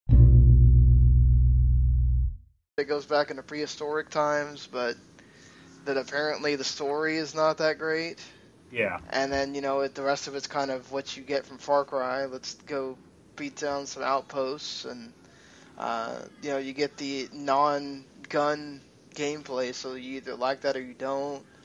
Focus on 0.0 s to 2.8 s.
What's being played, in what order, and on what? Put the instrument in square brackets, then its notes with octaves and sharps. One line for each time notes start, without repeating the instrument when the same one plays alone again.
[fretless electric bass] E1 B1 A#2